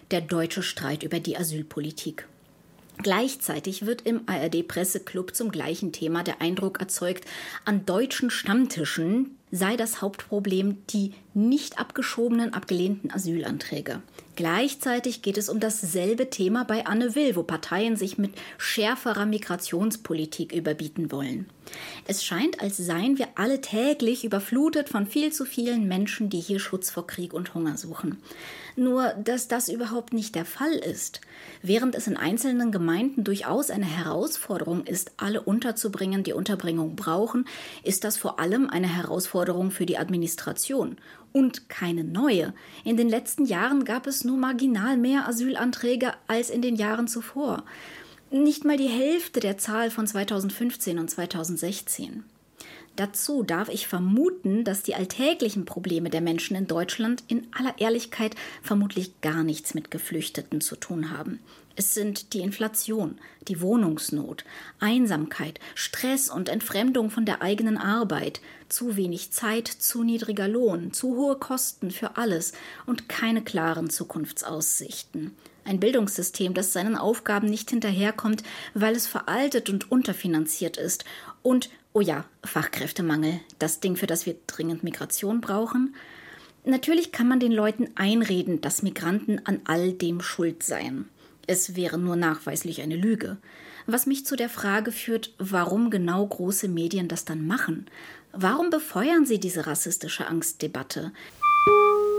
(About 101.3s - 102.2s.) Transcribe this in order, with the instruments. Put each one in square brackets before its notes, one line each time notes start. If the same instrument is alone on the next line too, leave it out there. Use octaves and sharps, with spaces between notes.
[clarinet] D6
[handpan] G#4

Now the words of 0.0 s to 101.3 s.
Der deutsche Streit über die Asylpolitik. Gleichzeitig wird im ARD-Presseclub zum gleichen Thema der Eindruck erzeugt, an deutschen Stammtischen sei das Hauptproblem die nicht abgeschobenen, abgelehnten Asylanträge. Gleichzeitig geht es um dasselbe Thema bei Anne Will, wo Parteien sich mit schärferer Migrationspolitik überbieten wollen. Es scheint, als seien wir alle täglich überflutet von viel zu vielen Menschen, die hier Schutz vor Krieg und Hunger suchen. Nur, dass das überhaupt nicht der Fall ist. Während es in einzelnen Gemeinden durchaus eine Herausforderung ist, alle unterzubringen, die Unterbringung brauchen, ist das vor allem eine Herausforderung für die Administration und keine neue. In den letzten Jahren gab es nur marginal mehr Asylanträge als in den Jahren zuvor. Nicht mal die Hälfte der Zahl von 2015 und 2016. Dazu darf ich vermuten, dass die alltäglichen Probleme der Menschen in Deutschland in aller Ehrlichkeit vermutlich gar nichts mit Geflüchteten zu tun haben. Es sind die Inflation, die Wohnungsnot, Einsamkeit, Stress und Entfremdung von der eigenen Arbeit, zu wenig Zeit, zu niedriger Lohn, zu hohe Kosten für alles und keine klaren Zukunftsaussichten. Ein Bildungssystem, das seinen Aufgaben nicht hinterherkommt, weil es veraltet und unterfinanziert ist und Oh ja, Fachkräftemangel, das Ding, für das wir dringend Migration brauchen. Natürlich kann man den Leuten einreden, dass Migranten an all dem schuld seien. Es wäre nur nachweislich eine Lüge. Was mich zu der Frage führt, warum genau große Medien das dann machen. Warum befeuern sie diese rassistische Angstdebatte?